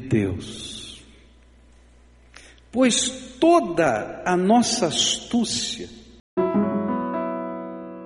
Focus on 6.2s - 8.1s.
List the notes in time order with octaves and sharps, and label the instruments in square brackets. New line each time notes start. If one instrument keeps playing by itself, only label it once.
[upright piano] F#3 [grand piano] E4
[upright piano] G#3
[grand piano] F#3
[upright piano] G#3
[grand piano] B3
E4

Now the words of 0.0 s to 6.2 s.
Deus. Pois toda a nossa astúcia,